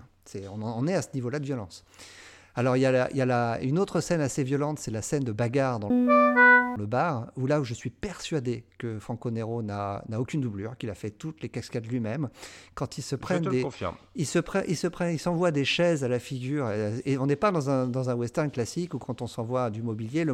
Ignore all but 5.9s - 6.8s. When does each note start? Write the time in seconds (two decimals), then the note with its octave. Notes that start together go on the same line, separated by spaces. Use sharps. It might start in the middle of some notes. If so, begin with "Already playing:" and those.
Already playing: B3
6.08 D5
6.36 B4